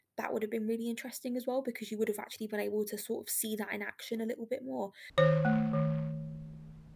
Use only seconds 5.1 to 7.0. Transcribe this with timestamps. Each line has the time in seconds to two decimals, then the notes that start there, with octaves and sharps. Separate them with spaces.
5.18 D#3 C5
5.45 A3
5.73 D#3